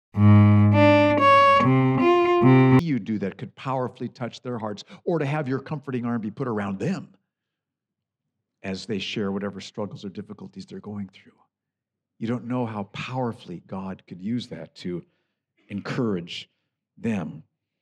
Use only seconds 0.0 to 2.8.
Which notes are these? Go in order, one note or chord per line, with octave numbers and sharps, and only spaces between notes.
G#2
D4
C#5
C3
F4
C3